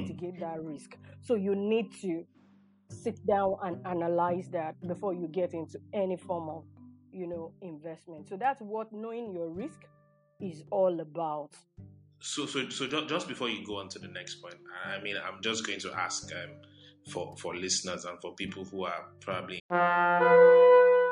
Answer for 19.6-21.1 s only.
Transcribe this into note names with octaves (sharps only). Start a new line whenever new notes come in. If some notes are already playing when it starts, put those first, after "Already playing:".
F3
B4